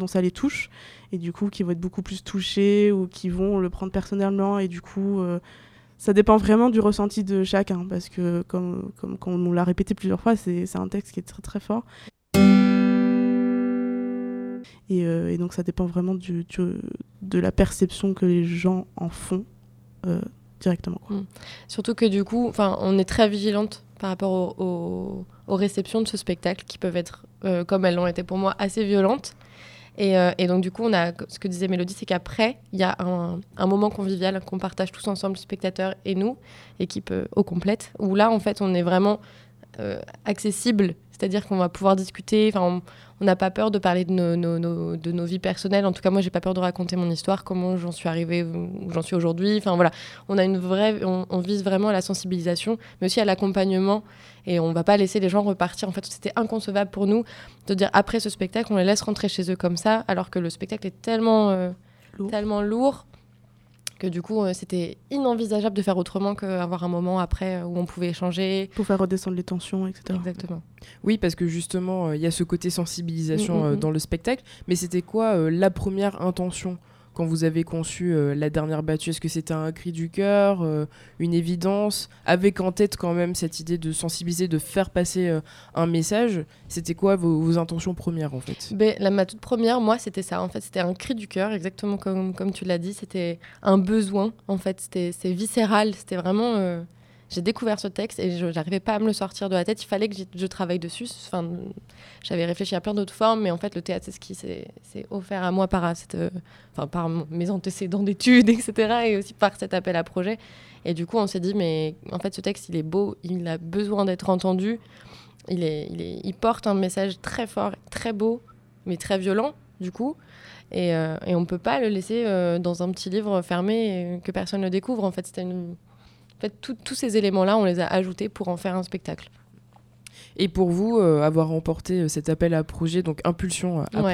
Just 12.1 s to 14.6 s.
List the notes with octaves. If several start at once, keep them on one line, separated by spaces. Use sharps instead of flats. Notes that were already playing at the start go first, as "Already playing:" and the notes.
G3 B3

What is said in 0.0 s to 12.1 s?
dont ça les touche et du coup qui vont être beaucoup plus touchés ou qui vont le prendre personnellement et du coup euh, ça dépend vraiment du ressenti de chacun parce que comme, comme, comme on l'a répété plusieurs fois c'est un texte qui est très très fort